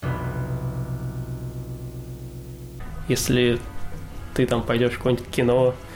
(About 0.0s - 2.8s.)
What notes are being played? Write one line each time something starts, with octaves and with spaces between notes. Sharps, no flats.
F1 B1 B2 B3